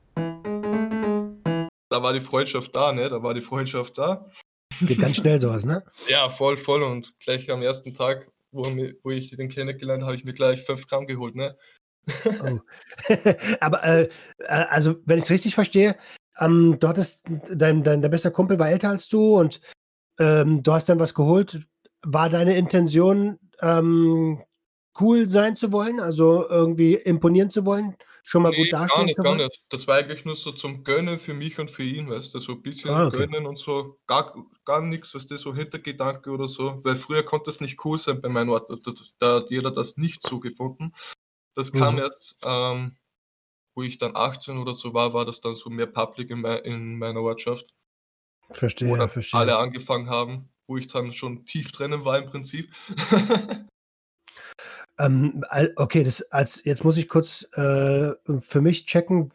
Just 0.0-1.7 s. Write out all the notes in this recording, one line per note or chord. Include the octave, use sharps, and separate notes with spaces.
E3
G#3
G#3
A3
A3
G#3
E3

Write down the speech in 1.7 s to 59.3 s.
da war die Freundschaft da, ne? Da war die Freundschaft da. Geht ganz schnell sowas, ne? ja, voll, voll. Und gleich am ersten Tag, wo, wo ich den kennengelernt habe, habe ich mir gleich 5 Gramm geholt, ne? oh. Aber äh, äh, also, wenn ich es richtig verstehe, ähm, du hattest, dein, dein, dein bester Kumpel war älter als du und ähm, du hast dann was geholt. War deine Intention, ähm, cool sein zu wollen, also irgendwie imponieren zu wollen, schon mal nee, gut dastehen gar nicht, gar nicht. Das war eigentlich nur so zum Gönnen für mich und für ihn, weißt du, so ein bisschen ah, okay. Gönnen und so, gar, gar nichts, was das so Hintergedanke oder so, weil früher konnte es nicht cool sein bei meinem Ort, da, da hat jeder das nicht so gefunden. Das kam mhm. erst, ähm, wo ich dann 18 oder so war, war das dann so mehr public in, mein, in meiner Ortschaft. Verstehe, wo verstehe. alle angefangen haben, wo ich dann schon tief drinnen war im Prinzip. ähm, okay, das als jetzt muss ich kurz äh, für mich checken.